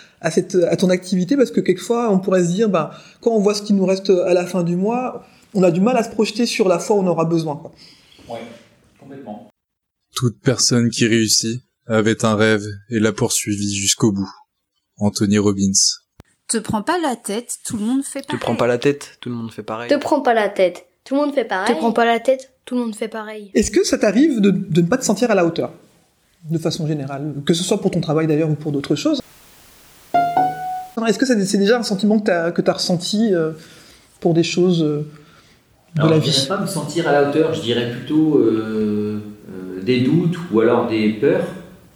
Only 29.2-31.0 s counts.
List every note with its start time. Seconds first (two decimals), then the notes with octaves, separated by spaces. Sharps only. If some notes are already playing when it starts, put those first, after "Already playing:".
30.14 F5
30.37 F#5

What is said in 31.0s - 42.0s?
hein. Est-ce que c'est déjà un sentiment que tu as, ressenti euh, pour des choses euh, de Alors, la je vie? dirais pas me sentir à la hauteur, je dirais plutôt euh, des doutes ou alors des peurs.